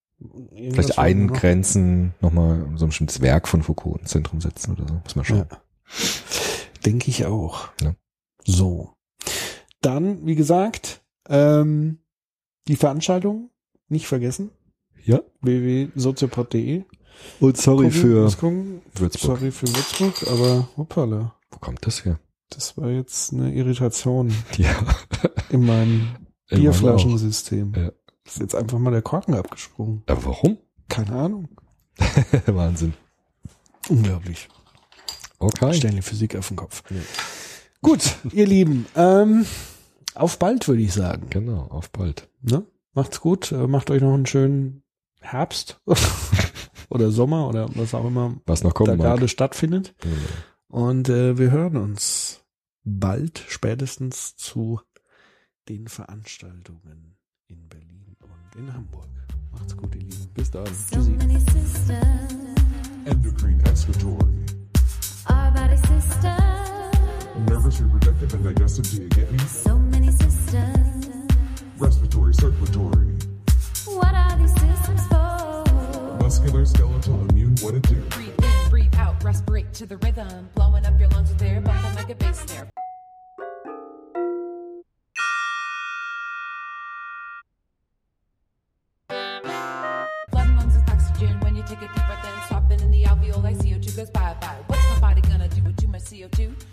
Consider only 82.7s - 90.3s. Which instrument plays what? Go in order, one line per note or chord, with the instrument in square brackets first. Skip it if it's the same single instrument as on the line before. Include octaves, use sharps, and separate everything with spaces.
[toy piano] F#5
G4 G#4 C5 D5 F5
C#4 D#4 A4 A#4
F4 B4 F5
[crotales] D6 F6 F#6 A#6 D#7 E7
[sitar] G3 B3
C3 E4 F4
[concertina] D#5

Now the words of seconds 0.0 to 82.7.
Irgendwas Vielleicht eingrenzen, nochmal so ein bestimmtes Werk von Foucault ins Zentrum setzen oder so. Muss man schauen. Ja. Denke ich auch. Ja. So. Dann, wie gesagt, ähm, die Veranstaltung nicht vergessen. Ja. www.soziopod.de Und sorry gucken. Würzburg. Sorry für Würzburg, aber hoppala. Wo kommt das her? Das war jetzt eine Irritation Ja. in meinem In meinem Bierflaschensystem. Ja. Ist jetzt einfach mal der Korken abgesprungen. Aber warum? Keine Ahnung. Wahnsinn. Unglaublich. Okay. Stellen die Physik auf den Kopf. Gut, ihr Lieben, ähm, auf bald würde ich sagen. Genau, auf bald. Ne? Macht's gut, äh, macht euch noch einen schönen Herbst oder Sommer oder was auch immer Was noch da kommen mag. gerade stattfindet. Genau. Und äh, wir hören uns bald spätestens zu den Veranstaltungen in Berlin und in Hamburg. Macht's gut, ihr Lieben. Bis dann. So many sisters, endocrine excretory, our body sisters. Nervous, reproductive, and digestive. Do you get me? So many systems. Respiratory, circulatory, What are these systems for? muscular, skeletal, immune. What it do? Breathe in, breathe out, respirate to the rhythm. Blowing up your lungs with air, bumping like a bass snare.